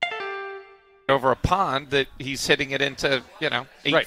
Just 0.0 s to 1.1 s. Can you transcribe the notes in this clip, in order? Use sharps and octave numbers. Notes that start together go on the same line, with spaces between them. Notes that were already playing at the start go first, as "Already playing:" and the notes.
F5
A4
G4